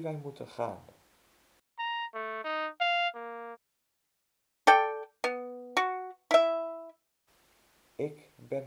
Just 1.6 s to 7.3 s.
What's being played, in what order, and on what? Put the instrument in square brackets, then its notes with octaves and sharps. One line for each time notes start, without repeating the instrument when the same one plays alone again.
[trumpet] A#5
A3
D#4
F5
A#3
[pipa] A4 D5 G5
B3
F#4
E4 E5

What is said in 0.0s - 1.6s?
wij moeten gaan